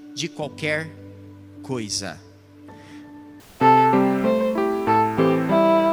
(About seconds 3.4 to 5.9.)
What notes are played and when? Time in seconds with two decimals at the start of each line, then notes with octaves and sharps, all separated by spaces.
3.61 C3 A4
3.93 G3 C4 G4 C5
4.24 A3 C5
4.55 E4 G4
4.87 A2 A4
5.18 E3 C4 G4 A4 C5
5.49 G3 E4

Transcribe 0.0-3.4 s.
de qualquer coisa.